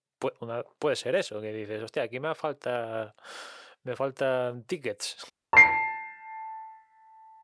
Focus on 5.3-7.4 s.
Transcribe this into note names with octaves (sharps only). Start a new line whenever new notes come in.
A5 C7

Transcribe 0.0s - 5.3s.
puede, una, puede ser eso, que dices, hostia, aquí me falta me faltan tickets.